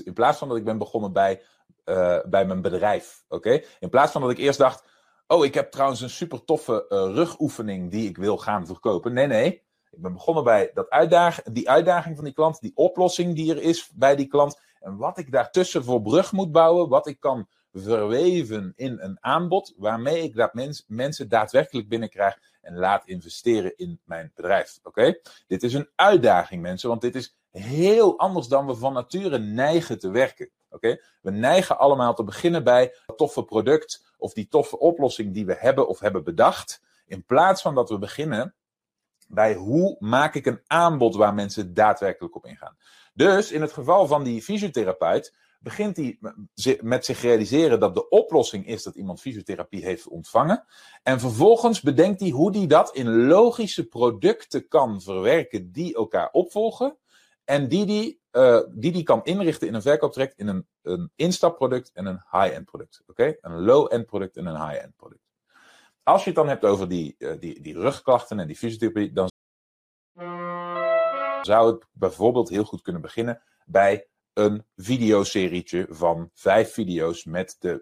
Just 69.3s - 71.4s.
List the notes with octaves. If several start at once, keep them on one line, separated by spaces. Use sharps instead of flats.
F3
E5
C#4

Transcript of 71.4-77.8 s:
zou het bijvoorbeeld heel goed kunnen beginnen bij een videoserietje van vijf video's met de